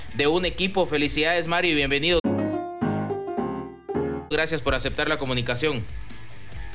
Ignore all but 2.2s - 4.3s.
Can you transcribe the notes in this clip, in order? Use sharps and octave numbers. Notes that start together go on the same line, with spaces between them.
G#1 G#2 F3 C#4
D#4
F4
G#1 G#2 D#3
G4
F4
C#2 C3 F3 G4
G4
D#2 C#3 F3 G#4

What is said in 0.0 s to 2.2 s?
de un equipo, felicidades Mario y bienvenido.